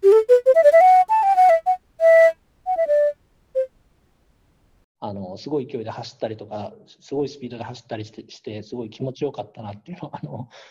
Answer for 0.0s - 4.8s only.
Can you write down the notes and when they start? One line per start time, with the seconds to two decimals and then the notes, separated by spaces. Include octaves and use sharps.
0.03 G4
0.12 A4
0.29 B4
0.46 C5
0.55 E5
0.64 D5
0.73 E5
0.81 F#5
1.09 A5
1.23 G5
1.36 F#5
1.50 E5
1.66 F#5
2.01 E5
2.67 F#5
2.77 E5
2.87 D5
3.55 C5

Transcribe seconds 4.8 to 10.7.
あの、すごい勢いで走ったりとか、すごいスピードで走ったりして、してすごい気持ちよかったなっていうのは、あの、